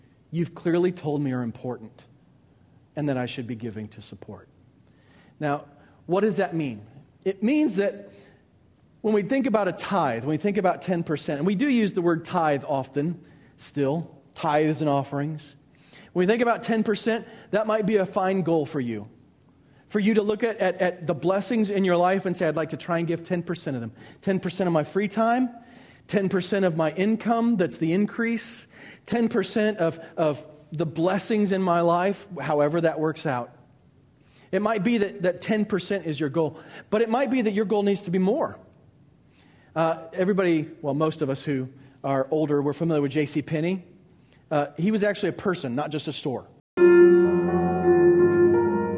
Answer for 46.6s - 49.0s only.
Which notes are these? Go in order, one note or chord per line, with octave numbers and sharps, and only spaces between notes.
F#3 F4
F#3
F2
F2 F#4
F#3
F4
D#3
G#2 F4
G#2
A#4
F#3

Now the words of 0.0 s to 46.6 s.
you've clearly told me are important and that I should be giving to support. Now, what does that mean? It means that when we think about a tithe, when we think about 10%, and we do use the word tithe often still, tithes and offerings. When we think about 10%, that might be a fine goal for you. For you to look at, at, at the blessings in your life and say, I'd like to try and give 10% of them. 10% of my free time, 10% of my income, that's the increase, 10% of, of the blessings in my life, however that works out. It might be that, that 10% is your goal, but it might be that your goal needs to be more. Uh, everybody, well, most of us who are older, we're familiar with J.C. Penney. Uh, he was actually a person, not just a store.